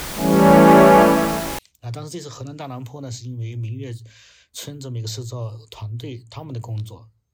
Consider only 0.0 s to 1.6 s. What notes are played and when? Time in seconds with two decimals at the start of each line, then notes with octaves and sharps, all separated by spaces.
0.17 E3 G3 A3 C#4